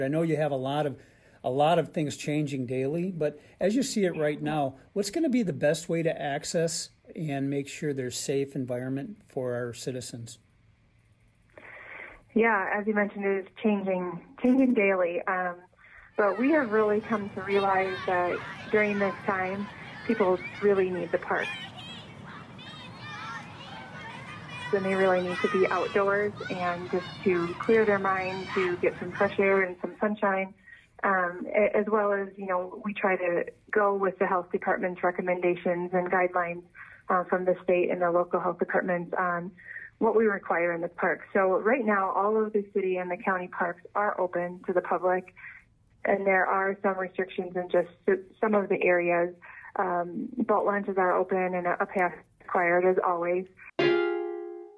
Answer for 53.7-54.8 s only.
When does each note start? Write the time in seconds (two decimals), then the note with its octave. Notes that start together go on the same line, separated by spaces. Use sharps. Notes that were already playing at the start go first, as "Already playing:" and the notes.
53.79 F4 G4 G#4 F5